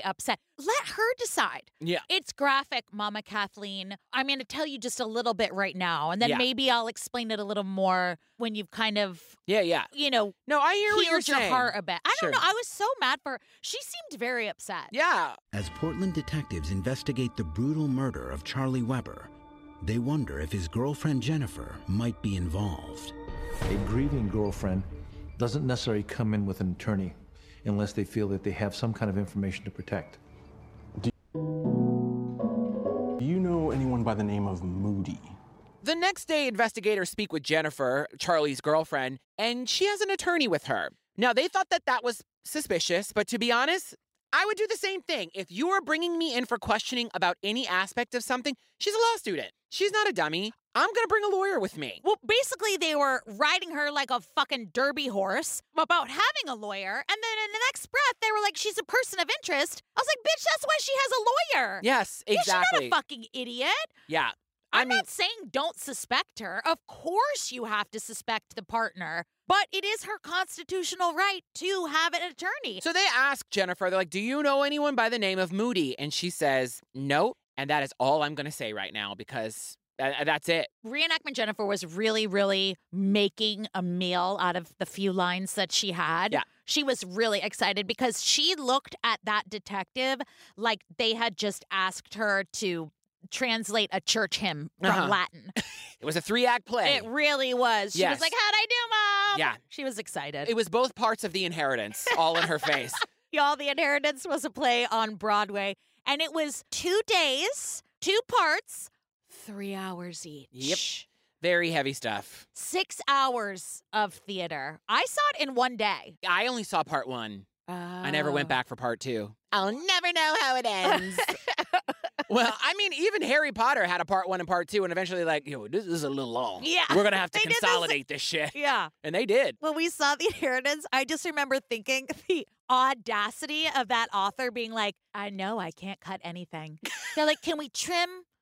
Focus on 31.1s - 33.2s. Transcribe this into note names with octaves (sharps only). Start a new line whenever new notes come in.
D#3 B4
B2 F#3 A3 B3
G#3 A#3 B4 C#5
B4 C5
B3 G#4 C#5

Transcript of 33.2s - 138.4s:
you know anyone by the name of Moody? The next day, investigators speak with Jennifer, Charlie's girlfriend, and she has an attorney with her. Now, they thought that that was suspicious, but to be honest, I would do the same thing. If you were bringing me in for questioning about any aspect of something, she's a law student. She's not a dummy. I'm going to bring a lawyer with me. Well, basically, they were riding her like a fucking derby horse about having a lawyer. And then in the next breath, they were like, she's a person of interest. I was like, bitch, that's why she has a lawyer. Yes, Yeah, she's not a fucking idiot. Yeah. I'm not saying don't suspect her. Of course, you have to suspect the partner, but it is her constitutional right to have an attorney. So they ask Jennifer, they're like, Do you know anyone by the name of Moody? And she says, No. And that is all I'm going to say right now because tha- uh, that's it. Reenactment Jennifer was really, really making a meal out of the few lines that she had. Yeah. She was really excited because she looked at that detective like they had just asked her to translate a church hymn from Uh-huh. Latin. It was a three act play. It really was. She Yes. was like, How'd I do, Mom? Yeah. She was excited. it was both parts of the inheritance all in her face. Y'all, The Inheritance was a play on Broadway, and it was two days, two parts, three hours each. Yep. Very heavy stuff. Six hours of theater. I saw it in one day. I only saw part one. I never Oh. went back for part two. I'll never know how it ends. well, I mean, even Harry Potter had a part one and part two, and eventually, like, yo, this is a little long. Yeah. We're going to have to did this- consolidate this shit. Yeah. And they did. When we saw The Inheritance, I just remember thinking the audacity of that author being like, I know I can't cut anything. They're like, can we trim